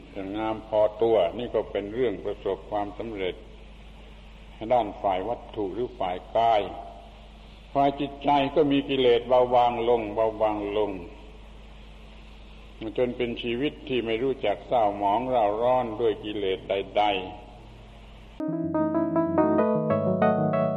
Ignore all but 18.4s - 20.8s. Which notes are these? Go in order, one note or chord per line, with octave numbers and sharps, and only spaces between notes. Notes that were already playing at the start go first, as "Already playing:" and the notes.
Already playing: C#4 D#4
E3 E4
F#2
A3 D#4
C#4 E4
E3
E4
F#2
D#4 F#4
A3
A3 B4 D#5
D#3
G#2 C#5 E5
F#3
A3 D#5 F#5
D#3
C#5 E5